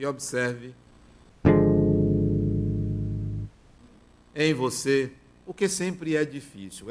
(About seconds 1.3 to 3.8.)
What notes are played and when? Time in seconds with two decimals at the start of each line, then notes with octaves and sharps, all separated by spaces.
1.45 G#1 D3 F3 G#3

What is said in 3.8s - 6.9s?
em você o que sempre é difícil.